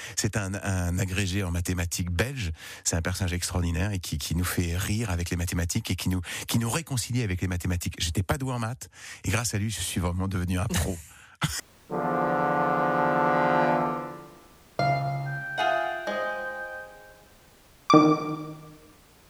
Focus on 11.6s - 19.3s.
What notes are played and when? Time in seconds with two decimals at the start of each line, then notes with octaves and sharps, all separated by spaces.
11.91 E2 D3 F3
14.79 C#2 F5
15.27 G5
15.58 F4 G#4 E5 F#5
16.07 G#3 C5 D#6
17.90 D#3 D6